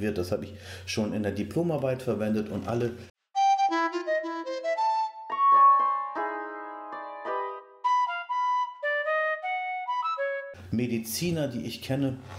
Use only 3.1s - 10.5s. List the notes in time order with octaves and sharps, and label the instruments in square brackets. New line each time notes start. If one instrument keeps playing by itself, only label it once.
[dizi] G5
G5
E4
F4
D#5
E4
C5
E5
A5
[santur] A#5 C#6
C#5 D5 G#5
C5 C6
D#4 E4 G#4
D5
G4 B4 D#5 B5
[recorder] B5
F5
B5
D5
D#5
F#5
B5
E6
C#5